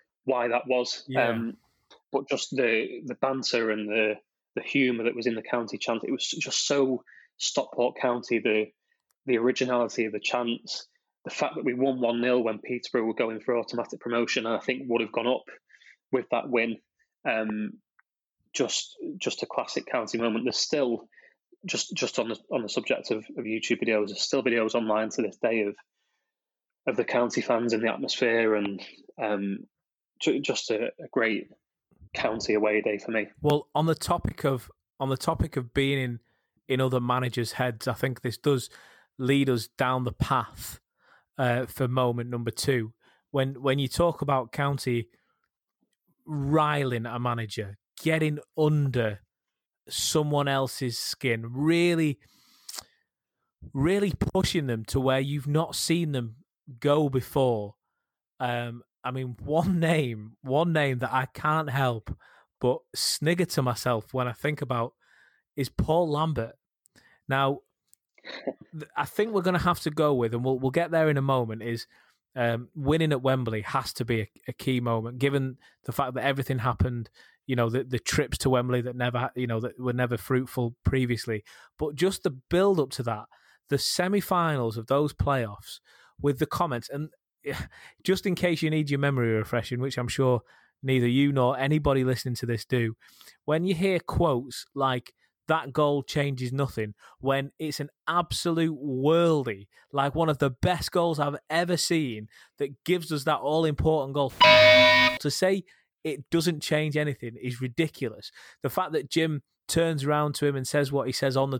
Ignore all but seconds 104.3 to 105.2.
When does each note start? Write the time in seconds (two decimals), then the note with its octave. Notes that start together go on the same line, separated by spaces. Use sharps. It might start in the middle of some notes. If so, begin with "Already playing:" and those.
104.42 D#5 B5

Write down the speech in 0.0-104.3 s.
why that was. Yeah. Um, but just the the banter and the the humour that was in the county chant, it was just so Stockport County. The the originality of the chants, the fact that we won 1 0 when Peterborough were going for automatic promotion, and I think would have gone up with that win. Um, just just a classic county moment. There's still just just on the on the subject of, of YouTube videos, there's still videos online to this day of of the county fans in the atmosphere and um, just a, a great county away day for me. Well, on the topic of on the topic of being in in other managers' heads, I think this does lead us down the path uh, for moment number two. When when you talk about county riling a manager, getting under someone else's skin, really, really pushing them to where you've not seen them go before. Um, I mean, one name, one name that I can't help but snigger to myself when I think about is Paul Lambert. Now, I think we're going to have to go with, and we'll we'll get there in a moment. Is um, winning at Wembley has to be a, a, key moment, given the fact that everything happened. You know, the, the trips to Wembley that never, you know, that were never fruitful previously. But just the build up to that, the semi-finals of those playoffs, with the comments, and just in case you need your memory refreshing, which I'm sure neither you nor anybody listening to this do, when you hear quotes like that goal changes nothing when it's an absolute worldy, like one of the best goals I've ever seen that gives us that all important goal.